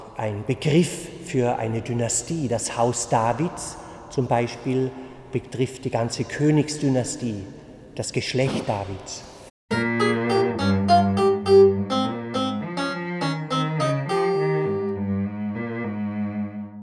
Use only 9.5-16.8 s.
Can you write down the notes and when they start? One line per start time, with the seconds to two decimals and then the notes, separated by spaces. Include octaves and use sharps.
9.71 A#2 A#4
10.00 G#4
10.30 G4
10.59 G2 C#4
10.88 G2 F4
11.17 G#2 G4
11.46 G2 G4
11.76 G#2
11.90 C4
12.05 A#2
12.34 G#2 C4
12.63 F3
12.77 C#4
12.92 F3
13.21 D#3 C#4
13.51 D#3 C4
13.80 C#3 D#4
14.09 F3 G4
14.38 D#3
14.67 G#2
14.96 G2
15.26 G#2
15.55 A#2
15.84 G#2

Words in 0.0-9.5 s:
ein Begriff für eine Dynastie. Das Haus Davids zum Beispiel betrifft die ganze Königsdynastie, das Geschlecht Davids.